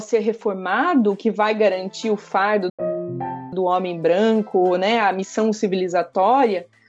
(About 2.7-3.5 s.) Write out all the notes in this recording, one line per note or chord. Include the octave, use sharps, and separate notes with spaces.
F3 C#5 D#5
C3
G5 A5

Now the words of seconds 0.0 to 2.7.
a ser reformado que vai garantir o fardo